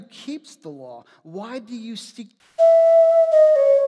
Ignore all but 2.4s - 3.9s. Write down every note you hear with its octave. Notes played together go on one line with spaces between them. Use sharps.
E5
D#5
C#5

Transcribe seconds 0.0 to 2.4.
keeps the law. Why do you seek